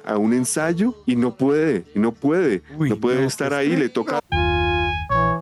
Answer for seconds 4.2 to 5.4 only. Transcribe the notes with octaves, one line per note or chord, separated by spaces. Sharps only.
F#1 D#2 D#3 F4 G#5
A#1 E3 C#5